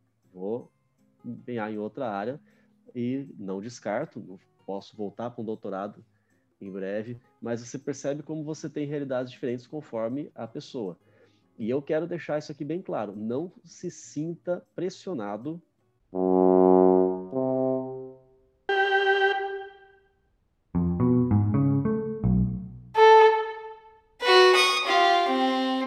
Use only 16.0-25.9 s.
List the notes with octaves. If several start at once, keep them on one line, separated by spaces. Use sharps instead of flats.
F#2
C3
G4
F2
B2
G#2
C#3
A3
B1
A4
F#4 B4
C#6 D#6
F4 G4
C4